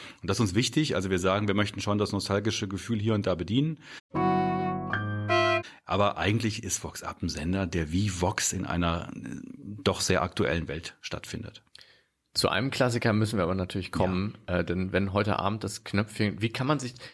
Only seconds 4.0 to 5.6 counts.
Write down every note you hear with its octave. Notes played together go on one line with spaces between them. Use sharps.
G1 F#3 E4 F#4 C#6
G#2 D6 G6
F4 E5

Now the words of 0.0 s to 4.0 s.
Und das ist uns wichtig. Also wir sagen, wir möchten schon das nostalgische Gefühl hier und da bedienen,